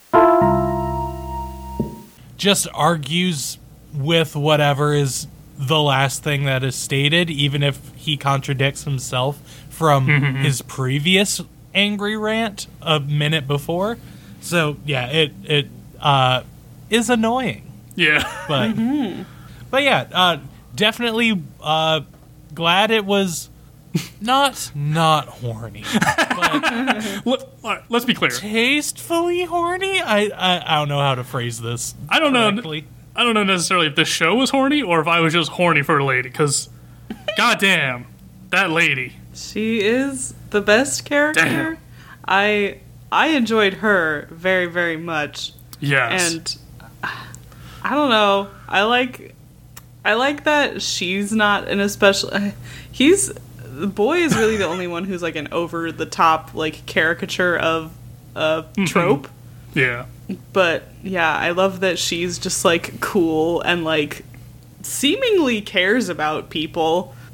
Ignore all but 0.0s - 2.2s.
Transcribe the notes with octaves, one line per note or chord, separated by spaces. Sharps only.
E4 F4 A4
C2 A#5